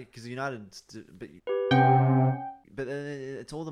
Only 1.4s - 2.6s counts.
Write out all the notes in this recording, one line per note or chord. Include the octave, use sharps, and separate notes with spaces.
G4 B4
C3 C#4 F#5 G5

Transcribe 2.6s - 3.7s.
but uh, it's all the